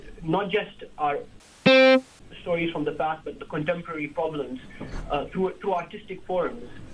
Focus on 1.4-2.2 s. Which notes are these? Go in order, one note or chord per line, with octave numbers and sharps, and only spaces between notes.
C4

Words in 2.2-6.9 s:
stories from the past, but the contemporary problems uh, through through artistic forms.